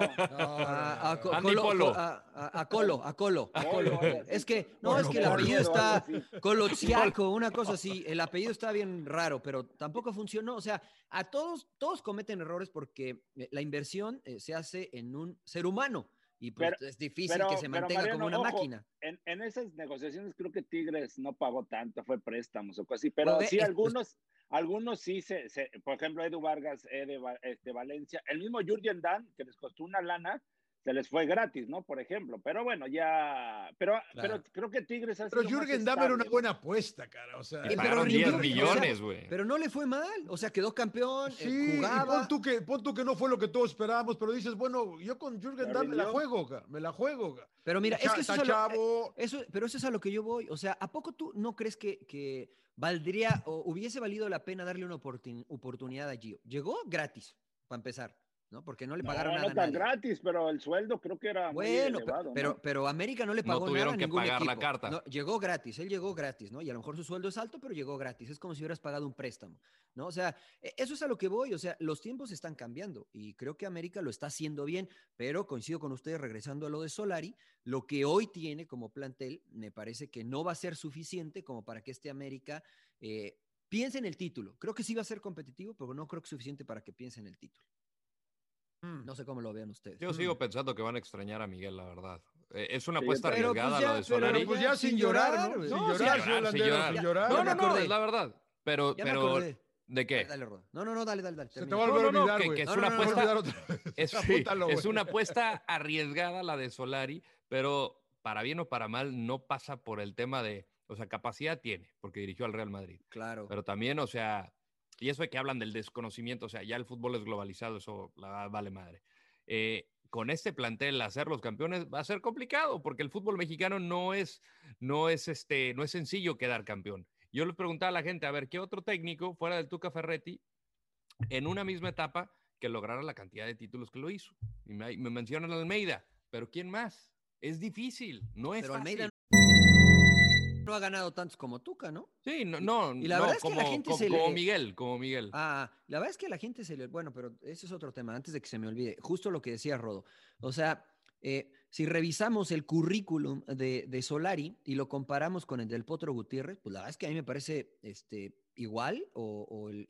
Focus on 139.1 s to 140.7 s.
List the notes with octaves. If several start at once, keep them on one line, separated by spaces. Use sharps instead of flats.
F1 G2 B6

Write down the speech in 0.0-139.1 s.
Colo. A, a Andy Colo- Polo. a, a- a Colo, a Colo, a Colo. Es que, no, Polo, es que el Polo. apellido está. Colotsiaco, una cosa así. El apellido está bien raro, pero tampoco funcionó. O sea, a todos, todos cometen errores porque la inversión eh, se hace en un ser humano y pues Pero- es difícil pero- que se mantenga Mariano, como una ojo, máquina. En, en esas negociaciones creo que Tigres no pagó tanto, fue préstamos o así, pero Pues sí es- algunos, algunos sí se, se- por ejemplo, Edu Vargas, Ede, este, Valencia, el mismo Jurgen Dan, que les costó una lana, se les fue gratis, ¿no? Por ejemplo, pero bueno, ya, pero, Claro. pero creo que Tigres ha Pero sido Jürgen Damm era una buena apuesta, cara. O sea, Eh, pero Pagaron rindió, 10 o sea, millones, güey. Pero no le fue mal. O sea, quedó campeón, eh, Sí, jugaba. pon tú, que, pon tú que no fue lo que todos esperábamos, pero dices, bueno, yo con Jürgen Damm me la juego, ca, me la juego. ca. Pero mira, es que eso es, a lo, chavo. eso, pero eso es a lo que yo voy. O sea, ¿a poco tú no crees que, que valdría o hubiese valido la pena darle una oportun- oportunidad a Gio? Llegó gratis, para empezar, ¿no? Porque no le No, pagaron no nada. a tan nadie. gratis, pero el sueldo creo que era muy Bueno, elevado, pe- ¿no? pero, pero América no le No pagó tuvieron nada a que pagar la carta. No, llegó gratis, él llegó gratis, ¿no? Y a lo mejor su sueldo es alto, pero llegó gratis. Es como si hubieras pagado un préstamo, ¿no? O sea, e- eso es a lo que voy. O sea, los tiempos están cambiando y creo que América lo está haciendo bien, pero coincido con ustedes regresando a lo de Solari, lo que hoy tiene como plantel me parece que no va a ser suficiente como para que este América eh, piense en el título. Creo que sí va a ser competitivo, pero no creo que es suficiente para que piense en el título. No sé cómo lo vean ustedes. Yo sigo pensando que van a extrañar a Miguel, la verdad. Eh, es una apuesta pero arriesgada pues ya- lo de Solari. Pero pues ya sin llorar, ¿no? Sin No, llorar, sin llorar, sin Landero, llorar. sin llorar. No, no, no, es la verdad. Pero, pero. ¿de qué? Dale. No, no, no, dale, dale, dale. Se te va a volver No, no, no, olvidar, güey. que es No, una no, no, apuesta-. Es, sí, una apuesta arriesgada la de Solari, pero para bien o para mal no pasa por el tema de, o sea, capacidad tiene, porque dirigió al Real Madrid. Claro. Pero también, o sea, y eso de que hablan del desconocimiento, o sea, ya el fútbol es globalizado, eso la vale madre. Eh, con este plantel hacer los campeones va a ser complicado, porque el fútbol mexicano no es, no es, este, no es sencillo quedar campeón. Yo le preguntaba a la gente, a ver, ¿qué otro técnico fuera del Tuca Ferretti en una misma etapa que lograra la cantidad de títulos que lo hizo? Y me, me mencionan Almeida, pero ¿quién más? Es difícil, no es Pero Almeida fácil.